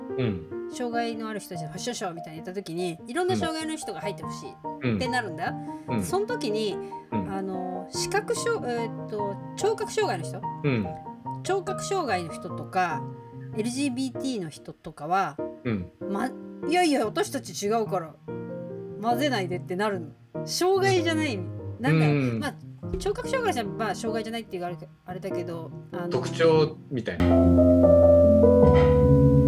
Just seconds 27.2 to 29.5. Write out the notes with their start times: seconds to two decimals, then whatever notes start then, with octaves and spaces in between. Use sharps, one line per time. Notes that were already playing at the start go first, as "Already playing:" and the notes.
Already playing: F2
27.31 E5
27.44 F2
27.58 D#5
27.83 F2 D5
28.03 D5
28.23 A3
28.43 B4
28.62 D2 B4
29.02 C#3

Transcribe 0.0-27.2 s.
うん。障害のある人たちのファッションショーみたいに言った時にいろんな障害の人が入ってほしいうん。ってなるんだ。よ、うん。その時にうん。あの視覚障、えーっと聴覚障害の人。うん。聴覚障害の人とか LGBT の人とかは、うん。ま、いやいや私たち違うから。混ぜないでってなるの。障害じゃない。なんだろう、うん。まあ聴覚障害じゃまあ障害じゃないっていうあれあれだけどあの特徴みたいな。